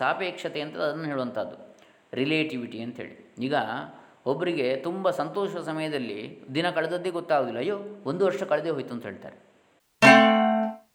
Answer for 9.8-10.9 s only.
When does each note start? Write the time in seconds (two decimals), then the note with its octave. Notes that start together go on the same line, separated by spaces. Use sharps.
10.02 A3 C4 F#5